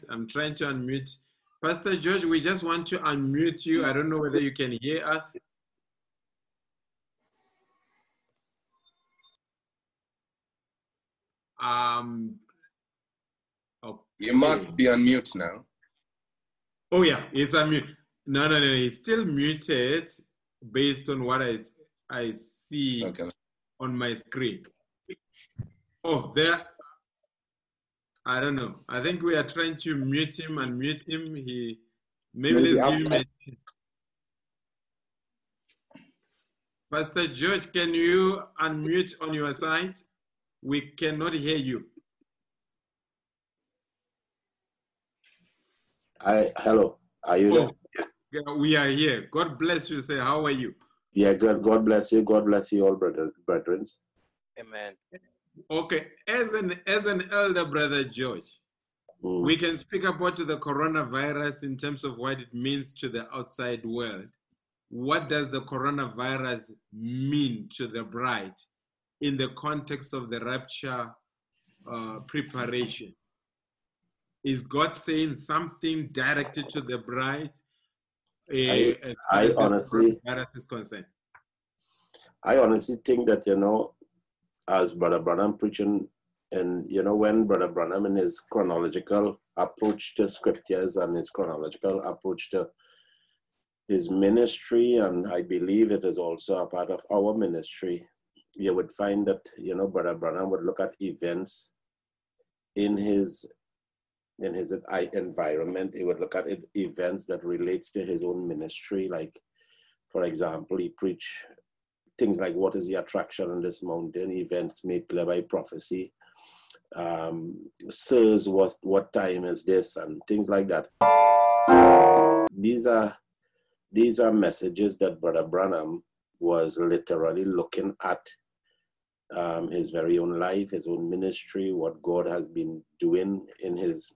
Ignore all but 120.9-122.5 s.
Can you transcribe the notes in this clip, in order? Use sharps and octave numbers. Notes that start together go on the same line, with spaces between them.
D5 F5 A5 B5
D#3 F3 C4 F4
C#5 F#5
E4